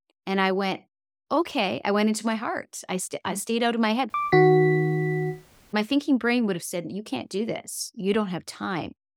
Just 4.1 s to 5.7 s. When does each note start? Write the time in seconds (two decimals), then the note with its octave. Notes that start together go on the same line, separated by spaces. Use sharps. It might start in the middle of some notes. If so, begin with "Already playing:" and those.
4.14 D6
4.32 D#3 F#4 B6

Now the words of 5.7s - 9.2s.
My thinking brain would have said, You can't do this. You don't have time.